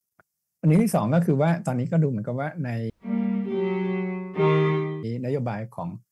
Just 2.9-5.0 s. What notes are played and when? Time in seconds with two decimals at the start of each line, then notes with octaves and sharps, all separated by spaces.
3.04 G3 A#3
3.48 F#3 G4
4.35 D#3 G4